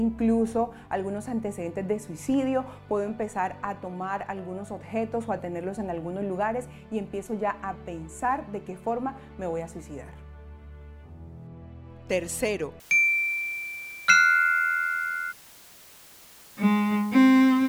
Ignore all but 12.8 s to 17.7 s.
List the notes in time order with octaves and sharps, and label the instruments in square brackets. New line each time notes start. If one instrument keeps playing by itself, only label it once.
[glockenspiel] D7
F6 F#6 C7 E7
[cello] G#3
C4